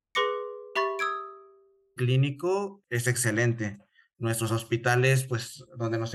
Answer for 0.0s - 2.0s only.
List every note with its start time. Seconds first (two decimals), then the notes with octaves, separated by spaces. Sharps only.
0.15 G#4 B4 C6 D6 A#6 C#7
0.76 G4 E5 B5 C#6 A6
0.99 D#6 E6 G#6 D7